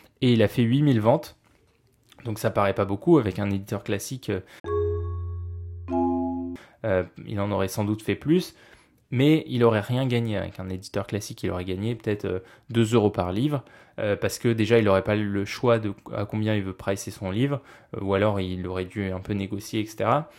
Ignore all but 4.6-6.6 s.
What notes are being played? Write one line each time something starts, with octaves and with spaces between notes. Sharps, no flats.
F2 G#4 C#6
C4 F4 E5 G#5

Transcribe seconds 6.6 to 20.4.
euh, il en aurait sans doute fait plus mais il aurait rien gagné avec un éditeur classique. Il aurait gagné peut-être 2 euh, euros par livre parce que déjà il n'aurait pas le choix de à combien il veut pricer son livre ou alors il aurait dû un peu négocier etc.